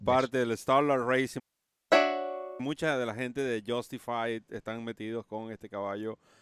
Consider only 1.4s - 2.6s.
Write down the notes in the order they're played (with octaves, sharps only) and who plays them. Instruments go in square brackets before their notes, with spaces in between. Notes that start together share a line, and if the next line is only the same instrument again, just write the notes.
[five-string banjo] D4 F#4 C#5 E5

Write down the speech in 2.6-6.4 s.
Mucha de la gente de Justified están metidos con este caballo.